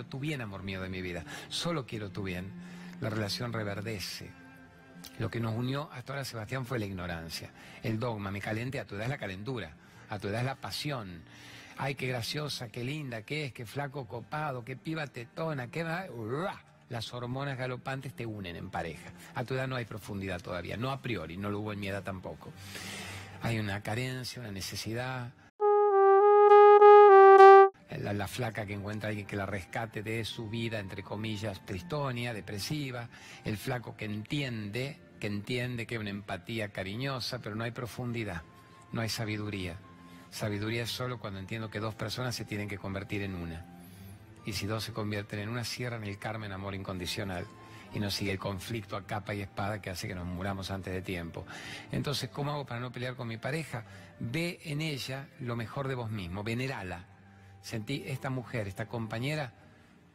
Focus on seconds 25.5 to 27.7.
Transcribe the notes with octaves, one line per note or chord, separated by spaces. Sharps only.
G#4
G4
G#4
G#4
G#4
G4
G4